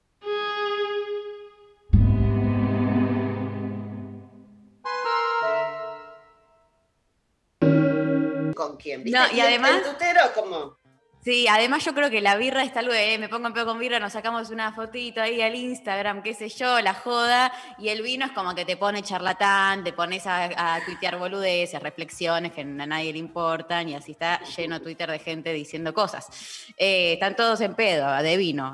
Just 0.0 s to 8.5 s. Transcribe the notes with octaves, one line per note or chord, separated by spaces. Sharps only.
G#4
G#2 C3 G#3 B3
B4 G#5 C6
A#4 A#5 E6
D3 E5
D#3 C#4